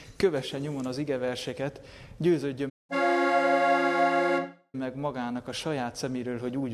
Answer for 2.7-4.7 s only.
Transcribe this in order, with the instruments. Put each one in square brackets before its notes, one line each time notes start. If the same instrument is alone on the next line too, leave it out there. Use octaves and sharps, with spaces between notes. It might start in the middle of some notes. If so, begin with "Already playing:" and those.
[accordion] F3 C#4 C#5 F5